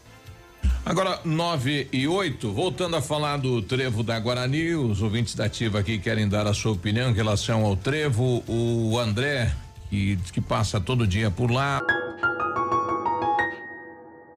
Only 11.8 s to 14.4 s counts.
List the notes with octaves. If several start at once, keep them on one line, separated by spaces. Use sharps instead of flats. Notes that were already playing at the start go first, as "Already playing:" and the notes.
Already playing: C#6 F6
G#6
F6
D#6
C#6
C#6
C#6
A#5
G#5
A#6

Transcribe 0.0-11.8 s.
Agora, 9 e 8, voltando a falar do trevo da Guarani, os ouvintes da Ativa aqui querem dar a sua opinião em relação ao trevo. O André, que que passa todo dia por lá.